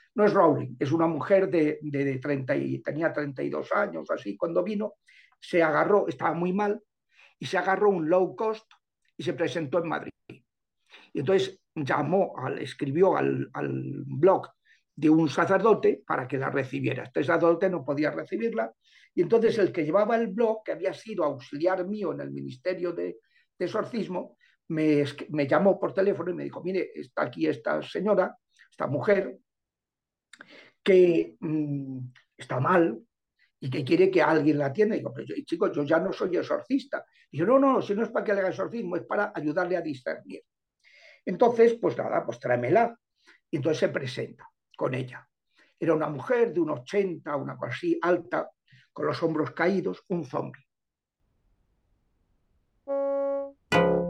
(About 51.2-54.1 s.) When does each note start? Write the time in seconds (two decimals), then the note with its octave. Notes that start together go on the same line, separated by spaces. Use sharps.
52.89 C#4
53.72 C#2 F3 B4